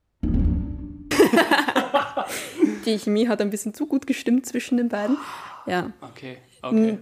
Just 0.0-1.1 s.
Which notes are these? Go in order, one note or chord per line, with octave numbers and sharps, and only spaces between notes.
D#4
B3
C#4
F#3
D4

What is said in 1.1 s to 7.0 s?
äh, die Chemie hat ein bisschen zu gut gestimmt zwischen den beiden. Ja. Okay, Mm, okay.